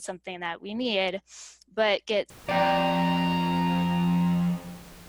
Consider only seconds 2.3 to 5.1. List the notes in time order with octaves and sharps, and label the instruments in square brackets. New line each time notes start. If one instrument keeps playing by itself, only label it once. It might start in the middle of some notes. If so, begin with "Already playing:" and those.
[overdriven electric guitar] F2 [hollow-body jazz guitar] D5 G5 [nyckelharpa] A#5